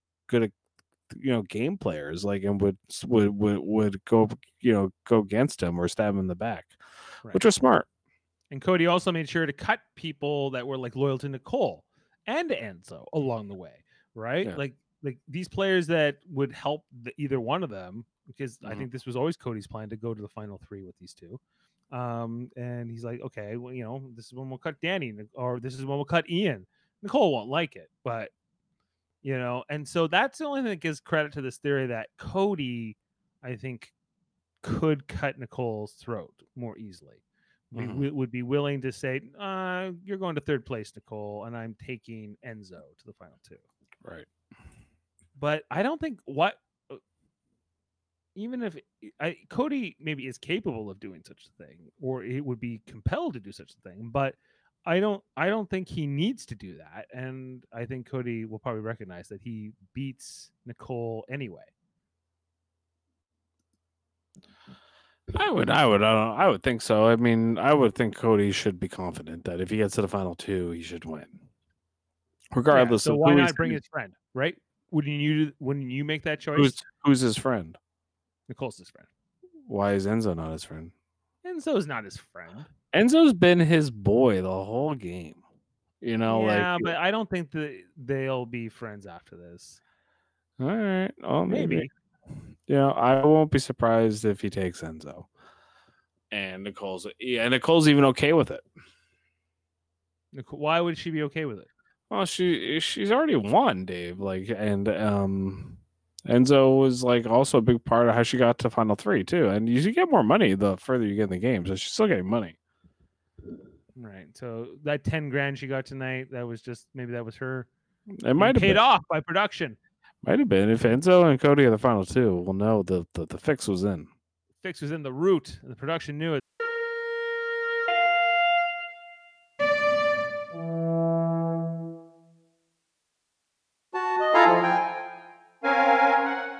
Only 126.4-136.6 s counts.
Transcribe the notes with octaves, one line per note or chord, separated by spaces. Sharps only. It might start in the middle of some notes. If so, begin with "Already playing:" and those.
A#4
F5
D5
E3
F#4 A5
D#5
E4 F4 A4 F5 G#5 A#5
F3
G5 G#5
C4 C#4 A#4 F5 G#5
F#5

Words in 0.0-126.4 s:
good at you know game players like and would would would, would go you know go against him or stab him in the back, Right. which was smart. And Cody also made sure to cut people that were like loyal to Nicole and Enzo along the way, right? Yeah. Like like these players that would help the, either one of them because I Mhm. think this was always Cody's plan to go to the final three with these two. Um, and he's like, okay, well, you know, this is when we'll cut Dani, or this is when we'll cut Ian. Nicole won't like it, but you know, and so that's the only thing that gives credit to this theory that Cody, I think, could cut Nicole's throat more easily. We, Mhm. we would be willing to say, uh, "You're going to third place, Nicole, and I'm taking Enzo to the final two. Right. But I don't think what, even if I, Cody maybe is capable of doing such a thing, or it would be compelled to do such a thing, but I don't I don't think he needs to do that. And I think Cody will probably recognize that he beats Nicole anyway. I would, I would, uh, I would think so. I mean, I would think Cody should be confident that if he gets to the final two, he should win, Yeah, regardless so of why not bring his friend, right? Wouldn't you wouldn't you make that choice? who's who's his friend. Nicole's his friend. Why is Enzo not his friend? Enzo's not his friend. Enzo's been his boy the whole game. You know, yeah, like but I don't think that they'll be friends after this. all right, well, maybe. Maybe. You know, I won't be surprised if he takes Enzo. And Nicole's yeah, Nicole's even okay with it. Nicole, why would she be okay with it? Well, she she's already won, Dave. Like, and um, Enzo was like also a big part of how she got to final three too. And you get more money the further you get in the game, so she's still getting money. Right. So that ten grand she got tonight, that was just maybe that was her It might have paid been, off by production. might have been if Enzo and Cody are the final two. Well, no, the the, the fix was in. Fix was in the root. The production knew it.